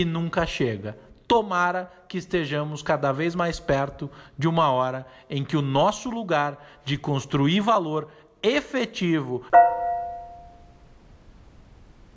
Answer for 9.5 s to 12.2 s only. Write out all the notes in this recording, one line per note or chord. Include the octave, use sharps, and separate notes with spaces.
B4 C5 F5 A#5